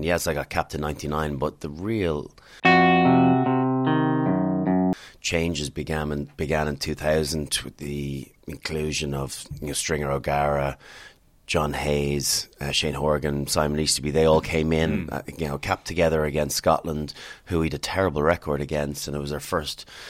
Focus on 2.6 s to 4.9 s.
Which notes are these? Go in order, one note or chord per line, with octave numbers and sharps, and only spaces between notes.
F2 F#4
C3
C3
D#3
F#2
F#2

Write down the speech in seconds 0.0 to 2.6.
Yes, I got captain ninety nine, but the real